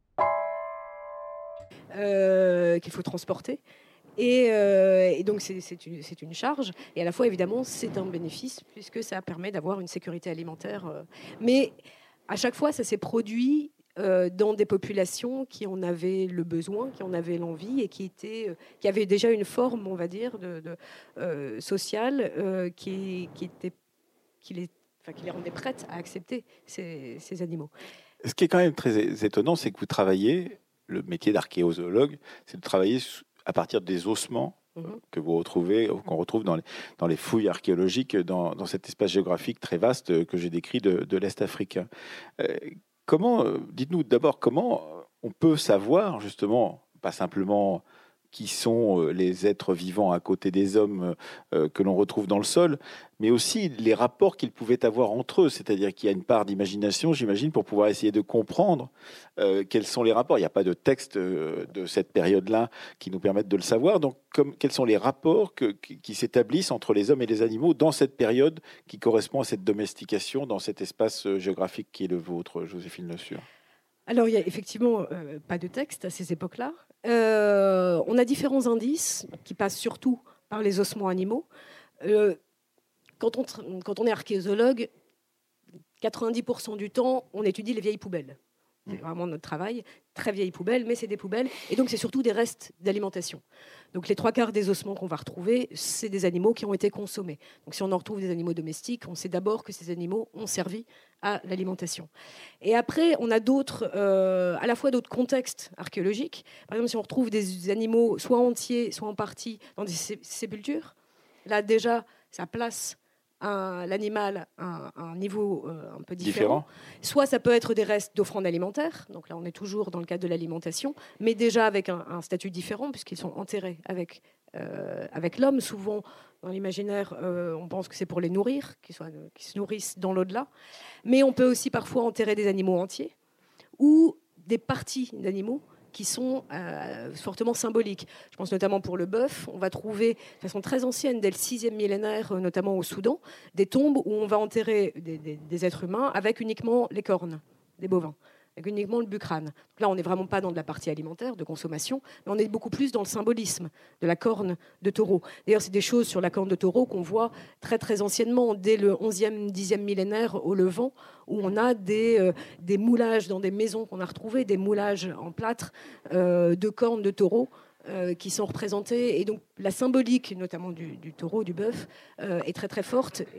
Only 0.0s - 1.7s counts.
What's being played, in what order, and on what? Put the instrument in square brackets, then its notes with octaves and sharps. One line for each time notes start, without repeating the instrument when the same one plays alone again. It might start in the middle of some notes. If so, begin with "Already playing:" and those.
[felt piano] D5 E5 G#5 B5 C6 C7